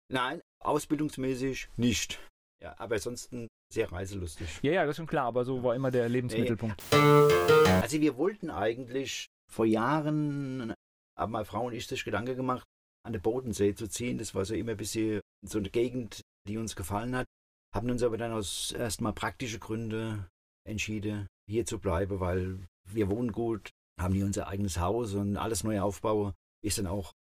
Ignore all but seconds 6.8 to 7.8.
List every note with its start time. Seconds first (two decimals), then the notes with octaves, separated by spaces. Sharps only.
6.92 D3
7.30 F2
7.48 D#3
7.65 F#2